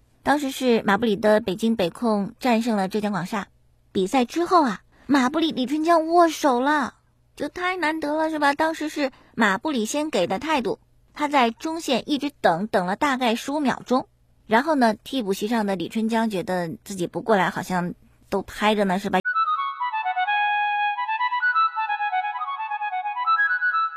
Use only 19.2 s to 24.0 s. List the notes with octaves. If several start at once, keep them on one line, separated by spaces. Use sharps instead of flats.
F#6
E6
D#6
C#6
B5
A5
F#5
F#5
G#5
B5
A5
B5
B5
F#6
E6
A5
G#5
G#5
F#5
G#5
B5
D#6
C#6
A5
G#5
G#5
F#5
G#5
B5
E6
G#6
F#6
F#6
E6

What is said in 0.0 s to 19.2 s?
当时是马布里的北京北控战胜了浙江广厦。比赛之后啊，马布里李春江握手了，就太难得了，是吧？当时是马布里先给的态度，他在中线一直等等了大概十五秒钟，然后呢，替补席上的李春江觉得自己不过来，好像都拍着呢，是吧？